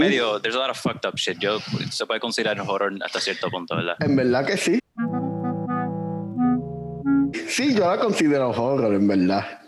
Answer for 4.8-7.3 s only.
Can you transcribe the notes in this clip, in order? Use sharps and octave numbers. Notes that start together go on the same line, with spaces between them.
A2 E3 G3 A#3
B3
C4
B3
A2 E3 G3 B3
D#2 C#3 E3 B3
D#2 C#3 E3 C#4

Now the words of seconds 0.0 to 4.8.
medio, there's a lot of fucked up shit. Yo, se puede considerar horror hasta cierto punto, ¿verdad? En verdad que sí.